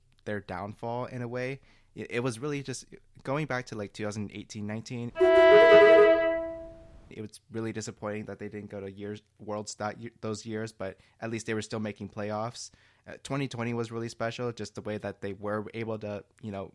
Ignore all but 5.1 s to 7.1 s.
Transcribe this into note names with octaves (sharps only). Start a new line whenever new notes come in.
E4 F#4
F#4
G#4
A#4
G#4
G#4
A#4
G#4